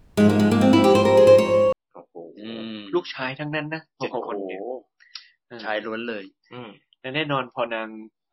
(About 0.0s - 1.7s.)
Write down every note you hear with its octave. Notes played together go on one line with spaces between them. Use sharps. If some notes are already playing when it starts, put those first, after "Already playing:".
G#2 F3 G#3
A#3
G#3
A#3
C4
E4
G4
C5
A#4
G#4
C5
C#5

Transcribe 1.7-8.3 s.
โอ้โหอืมลูกชายทั้งนั้นนะเจ็ดโอ้โหคนเนี่ยเออชายล้วนเลย อืม และแน่นอนพอนาง